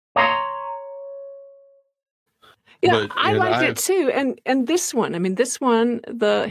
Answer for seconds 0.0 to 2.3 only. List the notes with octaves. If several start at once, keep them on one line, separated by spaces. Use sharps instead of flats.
C#5 A#5 C6